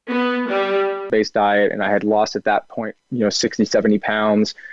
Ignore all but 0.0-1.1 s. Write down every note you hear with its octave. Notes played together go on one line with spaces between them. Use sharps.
B3
G3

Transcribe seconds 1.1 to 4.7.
based diet, and I had lost at that point you know 60, 70 pounds.